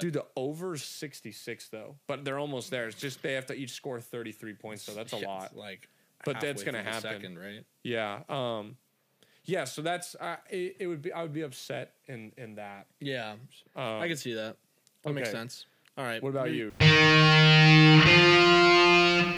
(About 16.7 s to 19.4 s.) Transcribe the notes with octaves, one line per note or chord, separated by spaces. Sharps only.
D#3
F3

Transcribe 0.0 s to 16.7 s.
Dude, the over 66 though, but they're almost there. It's just they have to each score 33 points, so that's a Yeah, lot. Like, But that's gonna happen. Second, right? Yeah. Um yeah, so that's uh, it, it would be I would be upset in in that. Yeah. Um, I can see that. That makes sense. All right. What about you?